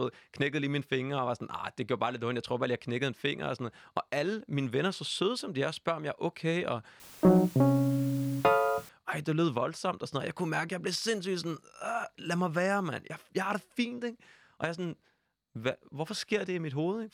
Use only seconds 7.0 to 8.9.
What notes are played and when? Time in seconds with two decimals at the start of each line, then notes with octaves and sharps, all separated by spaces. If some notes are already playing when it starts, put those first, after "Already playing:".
7.23 F3 F#3 D#4
7.56 C3 C#4
8.45 A4 C#5 F5 B5 D#6 F6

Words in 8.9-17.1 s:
ej, det lød voldsomt, og sådan noget. Jeg kunne mærke, at jeg blev sindssygt sådan, ah, lad mig være, mand, jeg, jeg har det fint, ikke? Og jeg er sådan, Hva, hvorfor sker det i mit hoved, ikke?